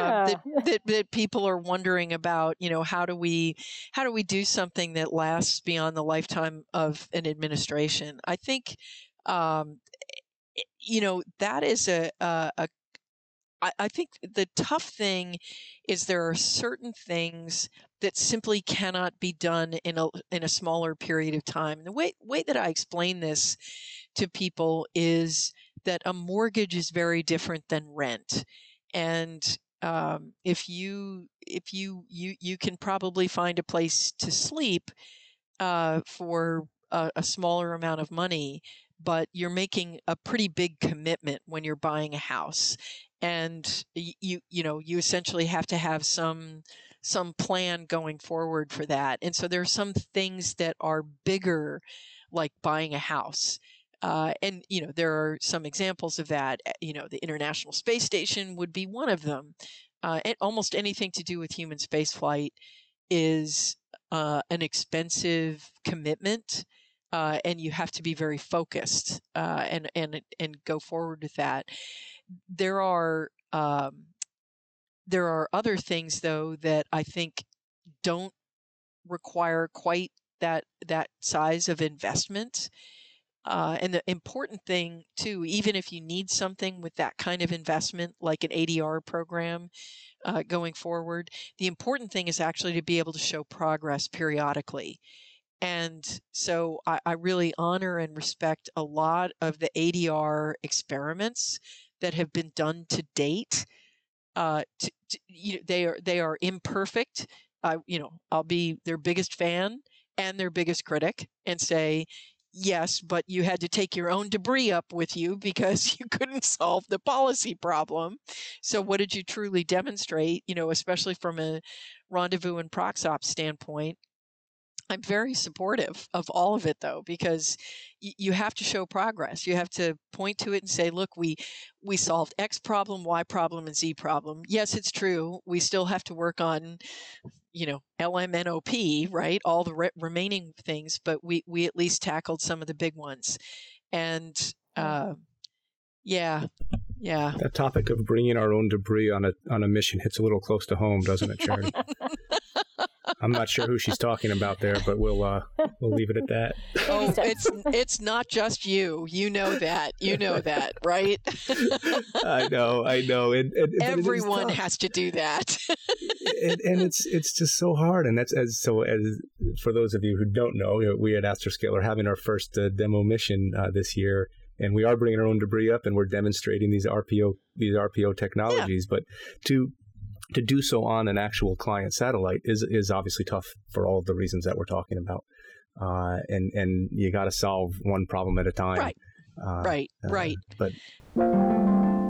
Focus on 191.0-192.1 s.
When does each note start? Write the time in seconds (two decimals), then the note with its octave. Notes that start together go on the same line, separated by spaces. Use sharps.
191.16 A#3 F4 C5 F5
191.33 G3
191.50 A3
191.67 C4
191.83 D4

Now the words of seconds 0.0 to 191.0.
uh, that, that, that people are wondering about. You know, how do we how do we do something that lasts beyond the lifetime of an administration? I think, um, you know, that is a, a, a I, think the tough thing is there are certain things that simply cannot be done in a in a smaller period of time. The way way that I explain this to people is that a mortgage is very different than rent, and um, if you if you you you can probably find a place to sleep uh, for a, a smaller amount of money, but you're making a pretty big commitment when you're buying a house. And you you know you essentially have to have some some plan going forward for that. And so there are some things that are bigger like buying a house. Uh, and you know there are some examples of that. Eh, you know the international space station would be one of them. Uh, and almost anything to do with human spaceflight is uh, an expensive commitment uh, and you have to be very focused uh, and and and go forward with that. There are um, there are other things though that I think don't require quite that that size of investment. Uh, and the important thing too, even if you need something with that kind of investment, like an ADR program uh, going forward, the important thing is actually to be able to show progress periodically. And so I, I, really honor and respect a lot of the ADR experiments that have been done to date. Uh, to, to, you know, they are they are imperfect. You know, I'll be their biggest fan and their biggest critic, and say, yes, but you had to take your own debris up with you because you couldn't solve the policy problem. So, what did you truly demonstrate? You know, especially from a rendezvous and proxops standpoint, I'm very supportive of all of it though, because y- you have to show progress. You have to point to it and say, look, we, we solved X problem, Y problem, and Z problem. Yes, it's true. We still have to work on, you know, LMNOP, right? All the re- remaining things, but we, we at least tackled some of the big ones. And, uh, yeah, yeah. That topic of bringing our own debris on a on a mission hits a little close to home, doesn't it, Charity? I'm not sure who she's talking about there, but we'll uh, we'll leave it at that. Oh, it's it's not just you. You know that. You know that, right? I know. I know. And, and, Everyone has to do that. and, and, it's it's just so hard. And that's as so as for those of you who don't know, we at Astroscale are having our first uh, demo mission uh, this year and we are bringing our own debris up and we're demonstrating these RPO these RPO technologies. Yeah. But to to do so on an actual client satellite is is obviously tough for all of the reasons that we're talking about. Uh, and and you got to solve one problem at a time. Right. Uh, right. Uh, right. But